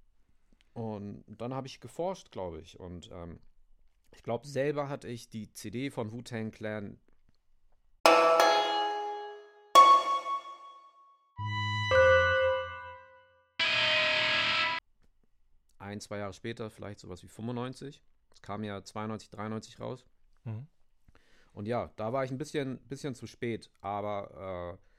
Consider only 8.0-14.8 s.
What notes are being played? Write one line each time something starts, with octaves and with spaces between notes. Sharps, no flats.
E3
G#4
C#6
G#2 B5
F2 C5 D6 F#6
E4 D#5